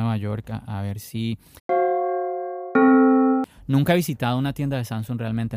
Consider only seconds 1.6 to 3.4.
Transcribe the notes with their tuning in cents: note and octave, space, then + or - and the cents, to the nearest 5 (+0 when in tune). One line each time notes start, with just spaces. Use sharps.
F#4 -5 C5 +35 F5 +0
C4 +0 A4 +0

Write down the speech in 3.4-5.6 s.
Nunca he visitado una tienda de Samsung realmente.